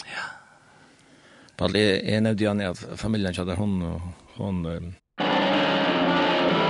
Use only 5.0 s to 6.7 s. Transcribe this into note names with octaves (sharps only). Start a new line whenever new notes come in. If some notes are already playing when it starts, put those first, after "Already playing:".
G2 D3 B3 C#4
C4 D4
C#4 D#4
G2 D3 C#4 D#4
F2 D3
D4
F2 D3 C#4 D#4
E3 G3 A3